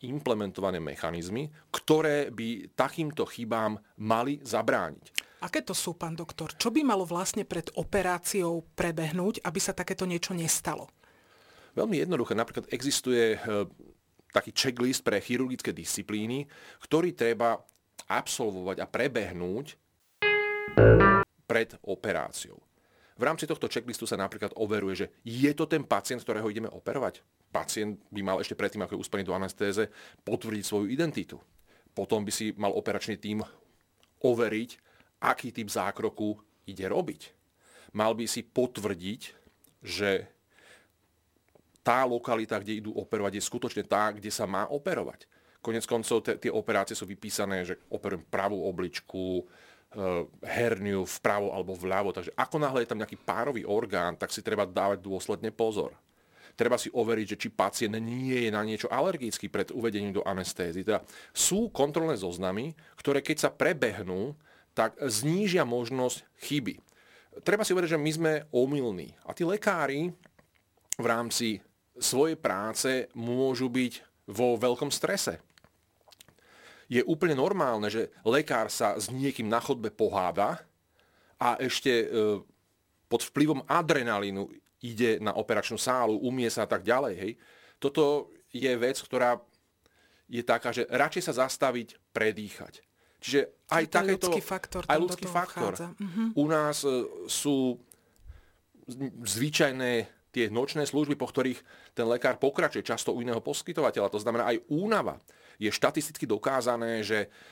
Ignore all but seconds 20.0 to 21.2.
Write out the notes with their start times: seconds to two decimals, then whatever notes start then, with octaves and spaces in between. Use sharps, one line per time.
20.22 G#4
20.78 A1
21.00 G3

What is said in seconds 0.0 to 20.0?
implementované mechanizmy, ktoré by takýmto chybám mali zabrániť. Aké to sú, pán doktor? Čo by malo vlastne pred operáciou prebehnúť, aby sa takéto niečo nestalo? Veľmi jednoduché. Napríklad existuje taký checklist pre chirurgické disciplíny, ktorý treba absolvovať a prebehnúť